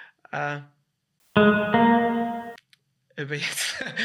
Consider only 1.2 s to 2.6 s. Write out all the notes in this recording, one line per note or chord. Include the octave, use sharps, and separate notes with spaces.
G#3
A#3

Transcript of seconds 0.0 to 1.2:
äh,